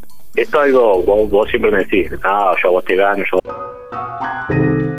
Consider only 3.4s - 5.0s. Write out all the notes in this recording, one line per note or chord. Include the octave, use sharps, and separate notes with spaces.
B4 C#5 D#6
F5 F#5 G#5 C#6 D#6 E6
G5 A#5 C6 D6 F#6 G#6
C2 D#3 A4 C5 A#6 D#7